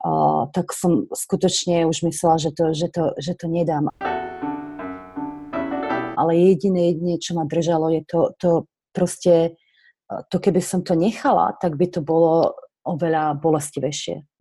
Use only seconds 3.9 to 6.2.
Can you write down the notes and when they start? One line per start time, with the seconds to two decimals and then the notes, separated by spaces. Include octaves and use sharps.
4.01 G4
4.04 E2 F#4 A4
4.42 D3
4.79 F#2
5.16 D3
5.53 E2 C#4 E4
5.71 D4 F#4
5.83 A4
5.89 B2 E4 G4